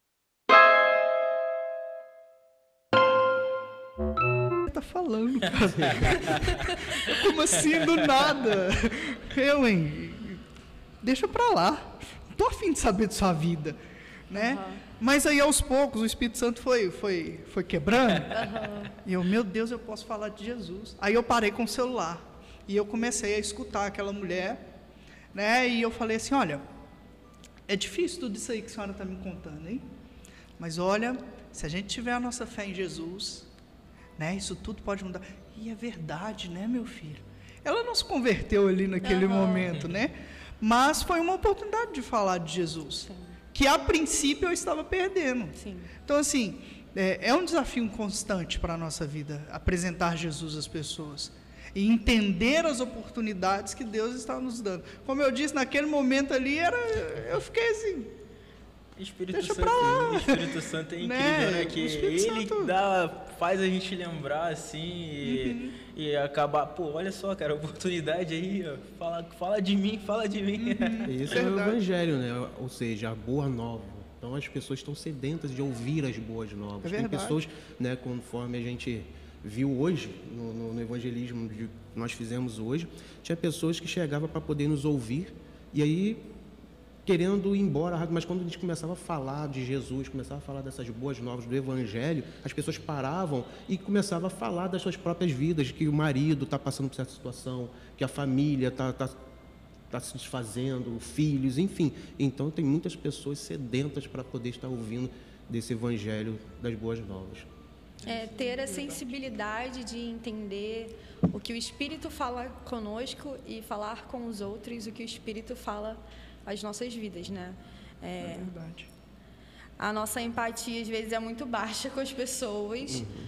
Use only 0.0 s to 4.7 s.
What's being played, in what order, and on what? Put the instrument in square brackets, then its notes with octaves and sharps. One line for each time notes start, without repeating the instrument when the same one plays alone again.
[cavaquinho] C5 D#5 E5 G#5
[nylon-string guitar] C5 [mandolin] C6 F6
[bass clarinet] D2
[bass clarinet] B2 [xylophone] E6 E7
[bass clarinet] F4